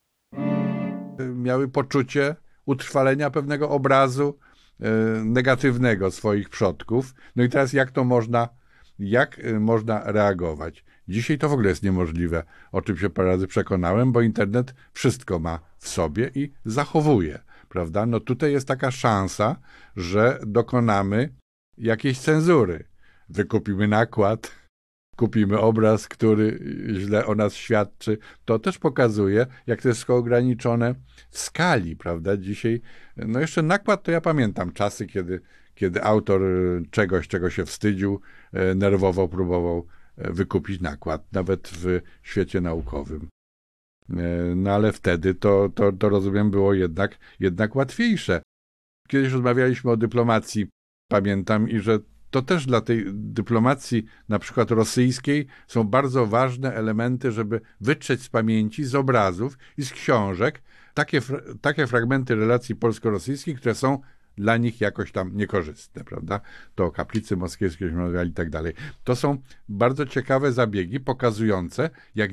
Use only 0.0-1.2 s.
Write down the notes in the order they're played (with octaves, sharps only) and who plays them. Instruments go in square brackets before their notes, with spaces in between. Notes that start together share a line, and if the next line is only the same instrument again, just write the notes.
[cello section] C#3 F#3 A3 D4